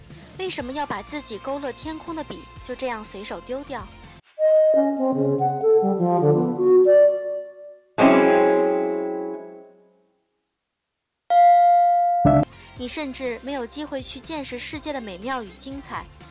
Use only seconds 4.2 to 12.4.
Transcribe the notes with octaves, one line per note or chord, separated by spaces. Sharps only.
D#5
C#4
C4
C#3
F#5
A4
G3
F3
D3
B3
F#4
D5
F#3 G#3 C4 C#4 E4
F5
C#2 D4 E5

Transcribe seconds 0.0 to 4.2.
为什么要把自己勾勒天空的笔就这样随手丢掉？